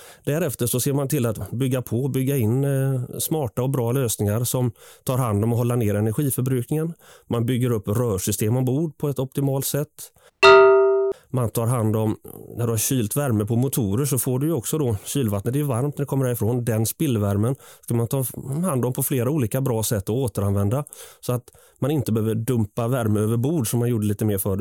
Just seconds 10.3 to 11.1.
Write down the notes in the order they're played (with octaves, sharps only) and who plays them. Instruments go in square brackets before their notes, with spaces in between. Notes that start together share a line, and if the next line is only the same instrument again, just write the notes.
[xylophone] G4 E5 A#5 D#6 F6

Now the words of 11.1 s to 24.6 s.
Man tar hand om, när du har kylt värme på motorer så får du också då kylvattnet, det är varmt när det kommer därifrån. Den spillvärmen ska man ta hand om på flera olika bra sätt och återanvända så att man inte behöver dumpa värme över bord som man gjorde lite mer förr